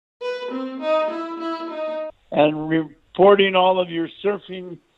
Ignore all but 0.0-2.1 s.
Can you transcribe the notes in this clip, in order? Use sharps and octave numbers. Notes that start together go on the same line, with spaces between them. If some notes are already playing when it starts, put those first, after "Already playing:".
B4
C4
D#4
E4
E4
D#4